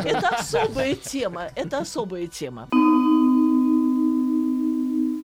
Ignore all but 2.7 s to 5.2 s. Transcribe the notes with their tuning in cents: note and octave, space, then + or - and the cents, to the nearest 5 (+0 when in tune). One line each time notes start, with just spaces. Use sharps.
B3 +45 D#4 +0